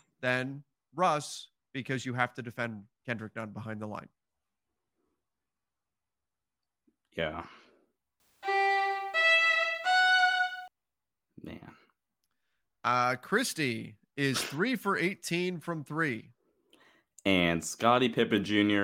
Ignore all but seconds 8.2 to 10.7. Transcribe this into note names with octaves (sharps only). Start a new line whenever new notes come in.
G4
E5
F#5